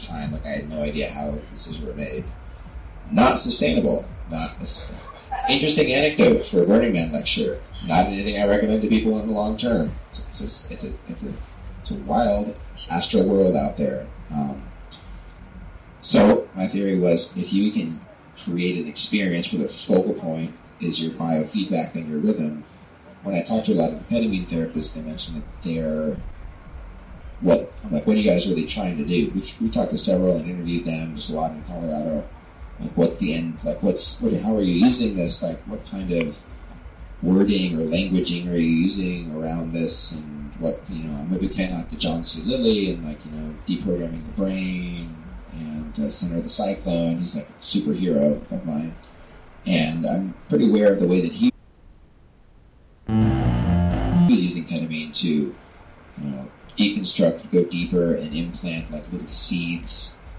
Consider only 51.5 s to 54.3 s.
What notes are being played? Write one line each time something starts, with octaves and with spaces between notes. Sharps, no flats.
A2
C2
A#1
F2
G#1
F3